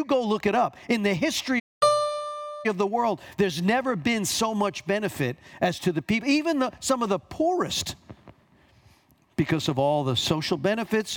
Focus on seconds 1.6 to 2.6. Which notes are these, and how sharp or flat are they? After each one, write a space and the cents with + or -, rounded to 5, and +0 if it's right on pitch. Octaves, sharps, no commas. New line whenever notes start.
D5 +20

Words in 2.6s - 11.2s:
of the world, there's never been so much benefit as to the people, even the, some of the poorest because of all the social benefits